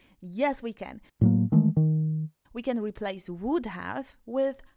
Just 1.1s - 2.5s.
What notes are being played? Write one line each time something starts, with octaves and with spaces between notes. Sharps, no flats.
A2 F#3 A#3
D#3 E3 G#3 A3
D#3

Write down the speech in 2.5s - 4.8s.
We can replace would have with